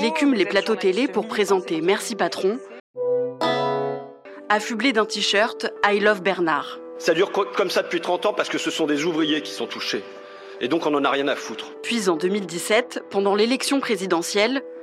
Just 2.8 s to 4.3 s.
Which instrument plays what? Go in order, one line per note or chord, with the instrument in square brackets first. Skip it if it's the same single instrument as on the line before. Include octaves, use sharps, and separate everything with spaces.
[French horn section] C3 B4
[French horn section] C#3 [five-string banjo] B3 E4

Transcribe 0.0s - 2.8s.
Il écume les Vous plateaux télé pour présenter Merci Patron,